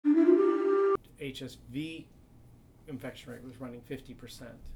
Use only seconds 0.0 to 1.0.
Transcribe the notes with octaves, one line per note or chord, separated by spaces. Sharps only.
D4
E4
F4
G4